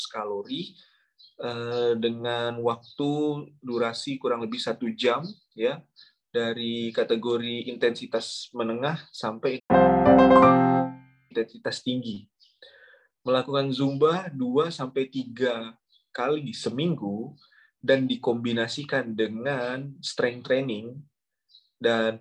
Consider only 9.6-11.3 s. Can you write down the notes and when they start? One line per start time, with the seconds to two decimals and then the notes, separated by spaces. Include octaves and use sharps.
9.70 C2 C3 F3 C4 C5
10.06 C2 C3 F3 C4 D5
10.18 C5
10.30 C5
10.36 C6
10.42 C3 F3 C4 D6